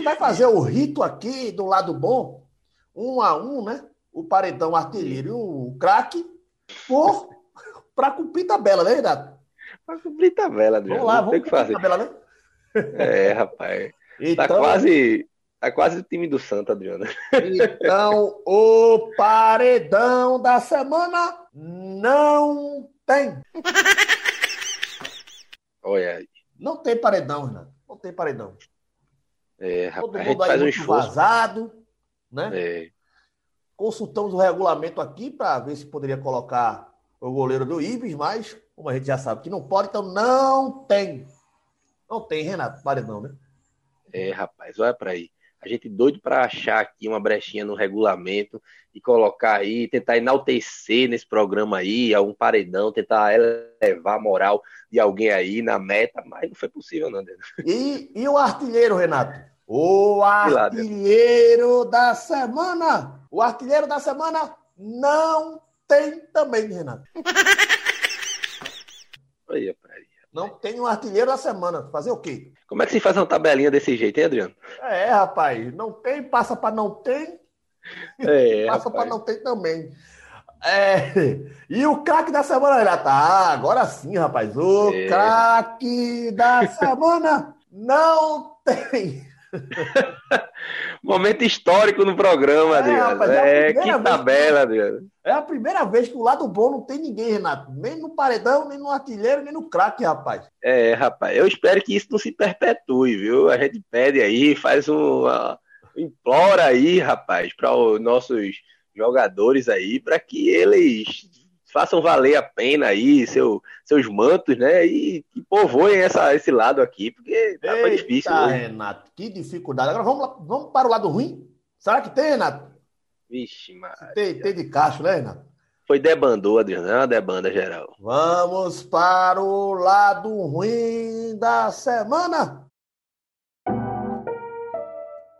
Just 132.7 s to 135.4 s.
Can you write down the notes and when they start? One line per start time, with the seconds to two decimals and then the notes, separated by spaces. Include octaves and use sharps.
133.66 C#2 A#2 C4 G4 B4 F#5
134.27 A#4
134.74 D5 E5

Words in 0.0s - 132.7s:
vai fazer o rito aqui do lado bom, um a um, né? O paredão artilheiro e o craque, para cumprir tabela, né, Renato? Para cumprir tabela, Adriano. Vamos lá, vamos cumprir fazer. tabela, né? É, rapaz. Tá então, tá quase é quase o time do Santa, Adriano. Então, o paredão da semana não tem. Olha aí. Não tem paredão, Renato. Não tem paredão. É, rapaz, Todo mundo aí muito um vazado, né? É. Consultamos o regulamento aqui para ver se poderia colocar o goleiro do Ibis, mas como a gente já sabe que não pode, então não tem. Não tem, Renato, paredão, né? É, rapaz, olha para aí. A gente doido para achar aqui uma brechinha no regulamento e colocar aí, tentar enaltecer nesse programa aí, algum paredão, tentar elevar a moral de alguém aí na meta, mas não foi possível, não, Deus. E, e o artilheiro, Renato? O artilheiro da semana! O artilheiro da semana não tem também, Renato. Não tem um artilheiro da semana. Fazer o quê? Como é que se faz uma tabelinha desse jeito, hein, Adriano? É, rapaz. Não tem, passa para não tem. É, passa para não tem também. É, e o craque da semana já tá. Agora sim, rapaz. O É. craque da semana não tem. Momento histórico no programa, É, Adriano. rapaz, é É, que tabela, Adriano. É a primeira vez que o lado bom não tem ninguém, Renato. Nem no paredão, nem no artilheiro, nem no craque, rapaz. É, rapaz, eu espero que isso não se perpetue, viu? A gente pede aí, faz um. uma- implora aí, rapaz, para os nossos jogadores aí, para que eles façam valer a pena aí seu, seus mantos, né? E que povoem essa, esse lado aqui, porque tá Eita, difícil. hoje. Renato, que dificuldade. Agora vamos, lá, vamos para o lado ruim? Será que tem, Renato? Vixe, mas Tem, tem de cacho, né, Renato? foi debandou, Adriano, é uma debanda geral. Vamos para o lado ruim da semana.